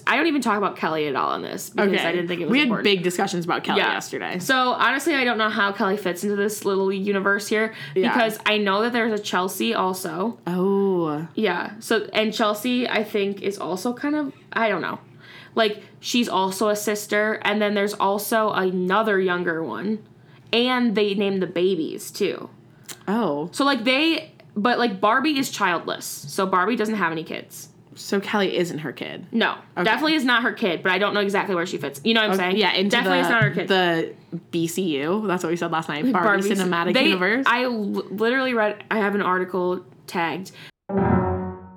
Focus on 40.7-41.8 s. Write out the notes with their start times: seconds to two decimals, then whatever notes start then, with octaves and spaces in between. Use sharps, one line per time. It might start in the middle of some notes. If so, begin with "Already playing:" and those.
40.89 G3
40.97 F2
41.05 F#2
41.13 F#3